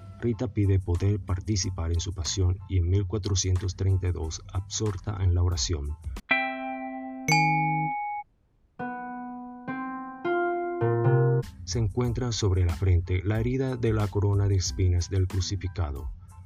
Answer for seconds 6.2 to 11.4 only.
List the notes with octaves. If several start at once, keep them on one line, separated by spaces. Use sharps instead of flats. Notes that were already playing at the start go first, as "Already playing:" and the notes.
C4 E5 G5
D#3 G#5 C#7
B3
C4
F4
A#2
C3